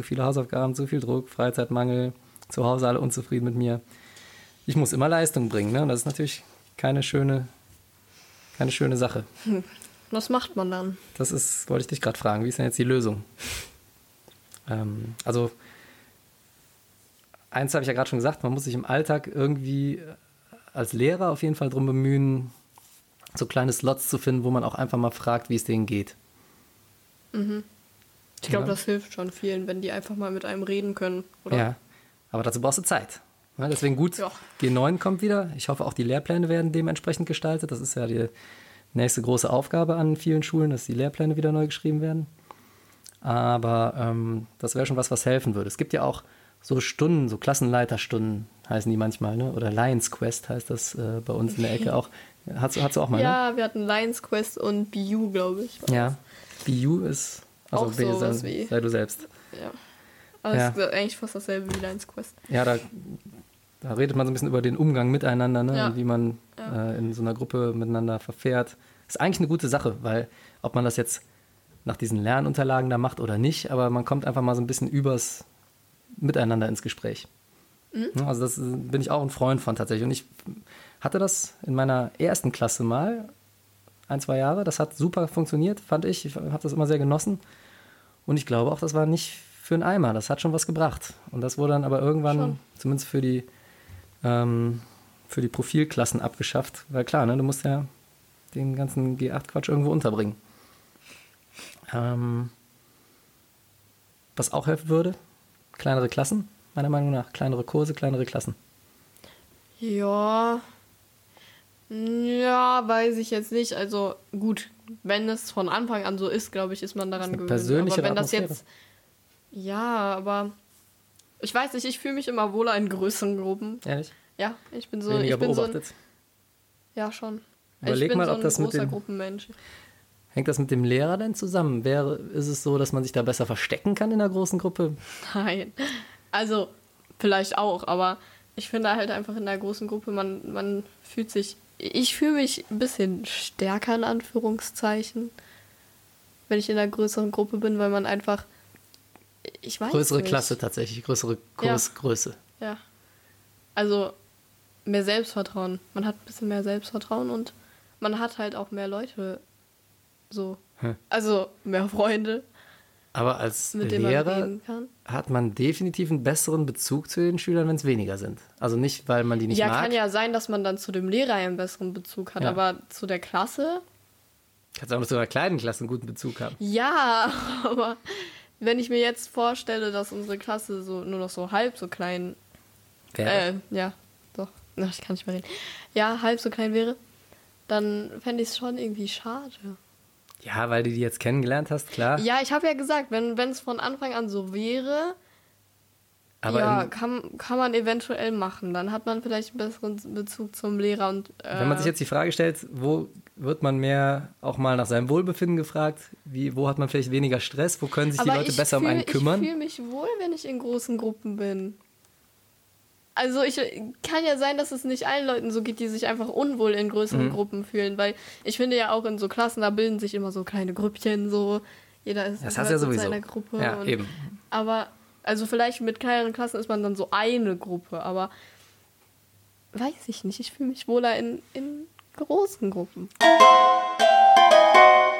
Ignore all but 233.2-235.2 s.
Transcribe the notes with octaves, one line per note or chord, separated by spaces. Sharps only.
E4 F5 A#5
C5 E5 F#5
E5 F5 G5
F4 G5 B5
E4 F#4 D#5 G#5
F#4 C5 D#5 F#5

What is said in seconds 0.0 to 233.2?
viele Hausaufgaben, zu viel Druck, Freizeitmangel, zu Hause alle unzufrieden mit mir. Ich muss immer Leistung bringen. Ne? Und das ist natürlich keine schöne, keine schöne Sache. Was macht man dann? Das ist, wollte ich dich gerade fragen, wie ist denn jetzt die Lösung? Ähm, also, eins habe ich ja gerade schon gesagt, man muss sich im Alltag irgendwie äh, als Lehrer auf jeden Fall darum bemühen, so kleine Slots zu finden, wo man auch einfach mal fragt, wie es denen geht. Ich glaube, das hilft schon vielen, wenn die einfach mal mit einem reden können. Oder? Ja, aber dazu brauchst du Zeit. Ja, deswegen gut, Ja. G9 kommt wieder. Ich hoffe, auch die Lehrpläne werden dementsprechend gestaltet. Das ist ja die nächste große Aufgabe an vielen Schulen, dass die Lehrpläne wieder neu geschrieben werden. Aber ähm, das wäre schon was, was helfen würde. Es gibt ja auch so Stunden, so Klassenleiterstunden heißen die manchmal, ne? oder Lions Quest heißt das äh, bei uns in der Ecke auch. Hast, du- hast du auch mal, ne? Ja, wir hatten Lions Quest und BU, glaube ich. Ja. BU ist, also Auch bitte sowas sei, wie- sei du selbst. Ja. Aber Ja. es ist eigentlich fast dasselbe wie Lions Quest. Ja, da, da redet man so ein bisschen über den Umgang miteinander ne? Ja. und wie man Ja. äh, in so einer Gruppe miteinander verfährt. Ist eigentlich eine gute Sache, weil ob man das jetzt nach diesen Lernunterlagen da macht oder nicht, aber man kommt einfach mal so ein bisschen übers Miteinander ins Gespräch. Ja, Also das äh, bin ich auch ein Freund von tatsächlich. Und ich hatte das in meiner ersten Klasse mal, ein, zwei Jahre. Das hat super funktioniert, fand ich. Ich habe das immer sehr genossen. Und ich glaube auch, das war nicht für einen Eimer. Das hat schon was gebracht. Und das wurde dann aber irgendwann, Schon. zumindest für die, ähm, für die Profilklassen abgeschafft. Weil klar, ne, du musst ja den ganzen G8-Quatsch irgendwo unterbringen. Ähm, was auch helfen würde, kleinere Klassen, meiner Meinung nach. Kleinere Kurse, kleinere Klassen. Ja. Ja, weiß ich jetzt nicht. Also gut, wenn es von Anfang an so ist, glaube ich, ist man daran gewöhnt. persönlichere aber wenn das Atmosphäre. jetzt. Ja, aber. Ich weiß nicht, ich fühle mich immer wohler in größeren Gruppen. Ehrlich? Ja, ich bin so. Weniger ich bin so ein, beobachtet. ja, schon. Überleg ich bin mal, so ob ein das mit großer dem- Gruppenmensch. Hängt das mit dem Lehrer denn zusammen? Wäre, ist es so, dass man sich da besser verstecken kann in einer großen Gruppe? Nein. Also, vielleicht auch, aber ich finde halt einfach in der großen Gruppe, man, man fühlt sich. Ich fühle mich ein bisschen stärker in Anführungszeichen, wenn ich in einer größeren Gruppe bin, weil man einfach. Ich weiß Größere nicht. Klasse tatsächlich, größere Kursgröße. Ja. Also mehr Selbstvertrauen. Man hat ein bisschen mehr Selbstvertrauen und man hat halt auch mehr Leute so. Hm. Also mehr Freunde, Aber als mit Lehrer hat man definitiv einen besseren Bezug zu den Schülern, wenn es weniger sind. Also nicht, weil man die nicht ja, mag. kann ja sein, dass man dann zu dem Lehrer einen besseren Bezug hat, Ja. aber zu der Klasse, Kannst auch noch zu einer kleinen Klasse einen guten Bezug haben. ja, aber wenn ich mir jetzt vorstelle, dass unsere Klasse so nur noch so halb so klein, Wäre. äh, ja, doch, Ach, ich kann nicht mehr reden, ja, halb so klein wäre, dann fände ich es schon irgendwie schade. Ja, weil du die jetzt kennengelernt hast, klar. Ja, ich habe ja gesagt, wenn es von Anfang an so wäre, aber ja, kann, kann man eventuell machen. Dann hat man vielleicht einen besseren Bezug zum Lehrer und äh, wenn man sich jetzt die Frage stellt, wo wird man mehr auch mal nach seinem Wohlbefinden gefragt? Wie, wo hat man vielleicht weniger Stress? Wo können sich die Leute besser um fühl- einen kümmern? Ich fühle mich wohl, wenn ich in großen Gruppen bin. Also ich kann ja sein, dass es nicht allen Leuten so geht, die sich einfach unwohl in größeren Mhm. Gruppen fühlen, weil ich finde ja auch in so Klassen, da bilden sich immer so kleine Grüppchen so. Jeder ist Das hast ja sowieso. seiner Gruppe. Ja, und, eben. Aber also vielleicht mit kleineren Klassen ist man dann so eine Gruppe, aber weiß ich nicht. Ich fühle mich wohler in, in großen Gruppen.